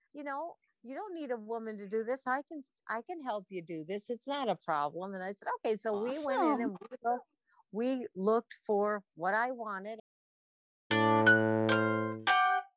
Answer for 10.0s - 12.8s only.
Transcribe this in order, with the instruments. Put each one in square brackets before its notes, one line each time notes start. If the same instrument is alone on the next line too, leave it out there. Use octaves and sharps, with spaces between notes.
[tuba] A2 [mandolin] D4
[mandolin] F#6
C5 F6
G4 F#5 G5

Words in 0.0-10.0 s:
you know, you don't need a woman to do this. I can, I can help you do this. It's not a problem." And I said, "Okay." So awesome. we went in and we looked, we looked for what I wanted.